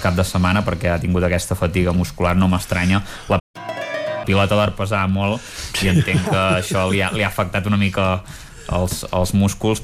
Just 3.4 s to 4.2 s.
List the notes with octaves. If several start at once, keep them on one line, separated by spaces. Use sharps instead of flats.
A2 F3
E5
C#5
D5
D#5
A2 F3